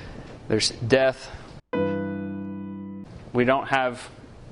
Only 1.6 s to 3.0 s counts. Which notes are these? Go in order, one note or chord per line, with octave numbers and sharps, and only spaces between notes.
G2 E3 B4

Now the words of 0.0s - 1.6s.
there's death.